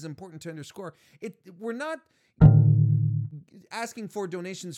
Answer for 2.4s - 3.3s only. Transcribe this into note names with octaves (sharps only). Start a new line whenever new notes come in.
A2 D3 D#3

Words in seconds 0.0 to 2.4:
is important to underscore. It we're not